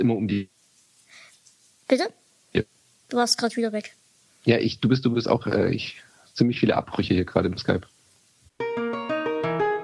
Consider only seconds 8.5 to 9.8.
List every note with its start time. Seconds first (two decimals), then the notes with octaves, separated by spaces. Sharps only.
8.60 A#4
8.77 A#3
8.93 C#5
9.09 D#4
9.26 A#4
9.43 E3
9.60 G#4